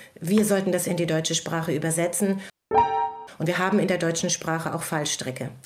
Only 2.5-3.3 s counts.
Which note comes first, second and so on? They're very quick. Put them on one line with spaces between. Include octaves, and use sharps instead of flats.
A4 G5 A#5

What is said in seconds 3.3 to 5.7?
Und wir haben in der deutschen Sprache auch Fallstricke.